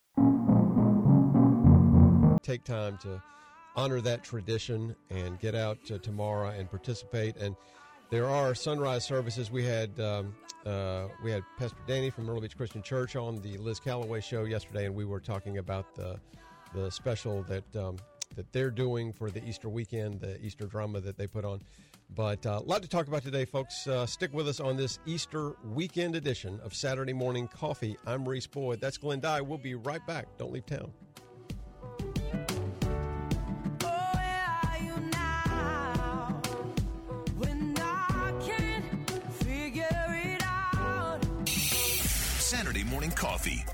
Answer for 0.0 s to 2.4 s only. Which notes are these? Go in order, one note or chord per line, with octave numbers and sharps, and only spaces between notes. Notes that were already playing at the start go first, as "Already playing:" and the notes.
A#2 F#3 A#3 C#4
A#2 F3 G#3 B3
A#2 G#3 B3
C#3 F#3 C#4
B2 F#3 A#3 C#4
F2 C#3 F3 A#3
F2 C#3 F3 A#3
D#3 G#3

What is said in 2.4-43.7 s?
take time to honor that tradition and get out tomorrow and participate. And there are sunrise services. We had um, uh, we had Pastor Danny from Myrtle Beach Christian Church on the Liz Calloway show yesterday, and we were talking about the the special that um, that they're doing for the Easter weekend, the Easter drama that they put on. But uh, a lot to talk about today, folks. Uh, stick with us on this Easter weekend edition of Saturday Morning Coffee. I'm Reese Boyd. That's Glenn Dye. We'll be right back. Don't leave town. Coffee.